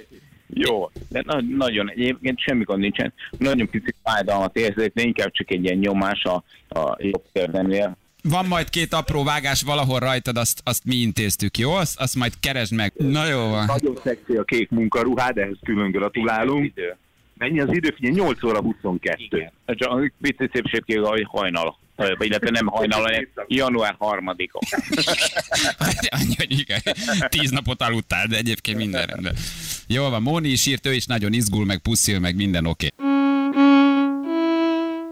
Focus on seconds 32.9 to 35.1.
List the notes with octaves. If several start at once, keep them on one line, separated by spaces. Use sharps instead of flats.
C#4
C#4
E4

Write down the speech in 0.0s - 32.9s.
Jó, de na, nagyon, egyébként semmi gond nincsen. Nagyon pici fájdalmat érzek, de inkább csak egy ilyen nyomás a, a jobb körbennél. Van majd két apró vágás valahol rajtad, azt, azt mi intéztük, jó? Azt, azt majd keresd meg. Na jó van. Nagyon szexi a kék munkaruhád, ehhez külön gratulálunk. Mennyi az idő? Figyelj, 8 óra 22. Igen. Pici szépség a hajnal. illetve nem hajnalon, hanem január harmadikon. Annyi, hogy igen, tíz napot aludtál, de egyébként minden rendben. Jól van, Móni is írt, ő is nagyon izgul, meg puszil, meg minden oké.